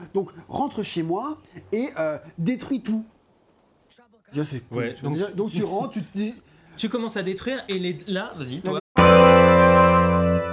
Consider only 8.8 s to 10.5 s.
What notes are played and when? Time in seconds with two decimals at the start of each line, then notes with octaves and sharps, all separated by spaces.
8.98 F2 C4 B4 D5 E6